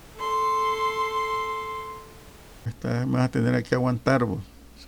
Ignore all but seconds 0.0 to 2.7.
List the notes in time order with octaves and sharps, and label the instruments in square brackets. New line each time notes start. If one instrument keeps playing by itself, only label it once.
[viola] A4 C6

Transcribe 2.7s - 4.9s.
a estar, vamos a tener aquí aguantar vos. Es